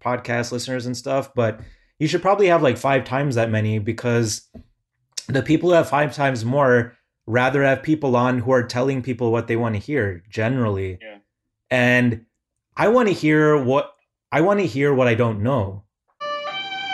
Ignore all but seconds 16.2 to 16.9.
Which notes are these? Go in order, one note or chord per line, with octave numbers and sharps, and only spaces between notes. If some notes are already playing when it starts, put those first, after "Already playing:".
Already playing: D5
G5